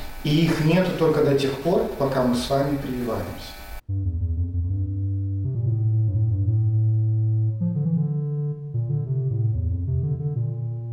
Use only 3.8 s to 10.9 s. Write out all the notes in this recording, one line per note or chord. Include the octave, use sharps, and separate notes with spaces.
G2
E2
E2
F2
F2
F2
G2
C3
A#2
A2
G2
A2
G2
A2
F3
D3
E3
D3
A#2
D3
C3
A2
E2
F2
C3
D3
D3
A#2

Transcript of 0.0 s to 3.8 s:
И их нету только до тех пор, пока мы с вами прививаемся.